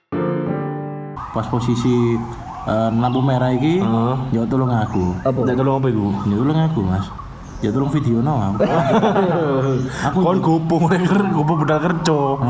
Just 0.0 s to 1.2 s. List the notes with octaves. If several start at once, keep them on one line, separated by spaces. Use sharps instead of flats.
D3 F3 A#3
D3 G3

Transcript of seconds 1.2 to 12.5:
Pas posisi eh, lampu merah iki, Heeh. ya tolong aku. Apa? Tolong apa iku? Ya tolong aku, Mas. Ya tolong video no aku. aku Kon gopo ker gopo budal kerja.